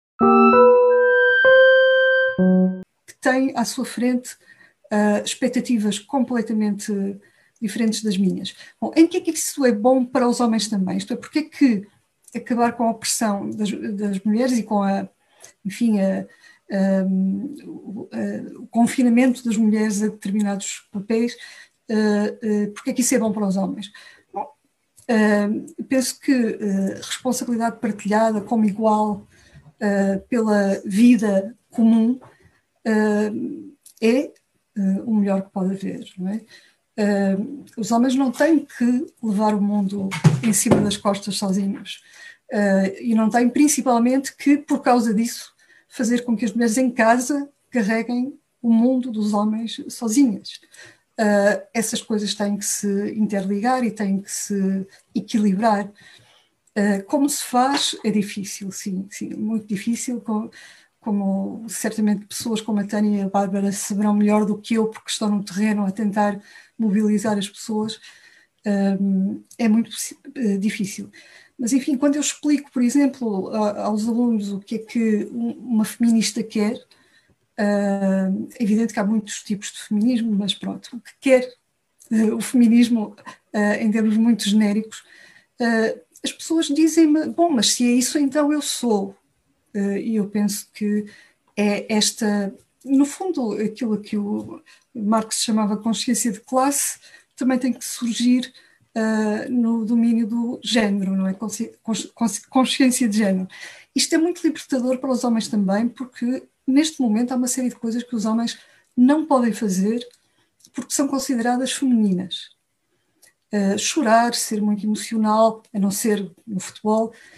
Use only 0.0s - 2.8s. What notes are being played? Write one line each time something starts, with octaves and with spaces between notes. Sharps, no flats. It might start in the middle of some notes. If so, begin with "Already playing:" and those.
A#3 G4 E6
B4
G6
C5
F#3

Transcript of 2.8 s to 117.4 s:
que tem à sua frente uh, expectativas completamente diferentes das minhas. Bom, em que é que isso é bom para os homens também? Isto é, porque é que acabar com a opressão das, das mulheres e com a, enfim, a, a, o, o, confinamento das mulheres a determinados papéis, uh, uh, porque é que isso é bom para os homens? Uh, penso que responsabilidade partilhada como igual pela vida comum é o melhor que pode haver, é? Uh, os homens não têm que levar o mundo em cima das costas sozinhos. Uh, e não têm, principalmente, que, por causa disso, fazer com que as mulheres em casa carreguem o mundo dos homens sozinhas. Uh, essas coisas têm que se interligar e têm que se equilibrar. Uh, como se faz é difícil, sim, sim, muito difícil. Com, como certamente pessoas como a Tânia e a Bárbara saberão melhor do que eu, porque estão no terreno a tentar mobilizar as pessoas, um, é muito difícil. Mas, enfim, quando eu explico, por exemplo, a, aos alunos o que é que uma feminista quer, uh, é evidente que há muitos tipos de feminismo, mas pronto, o que quer uh, o feminismo, em termos muito genéricos, as pessoas dizem-me, bom, mas se é isso, então eu sou. E eu penso que é esta, no fundo, aquilo que o Marx chamava consciência de classe, também tem que surgir uh, no domínio do género, não é? Consci consciência de género. Isto é muito libertador para os homens também, porque neste momento há uma série de coisas que os homens não podem fazer porque são consideradas femininas. Uh, chorar, ser muito emocional, a não ser no futebol,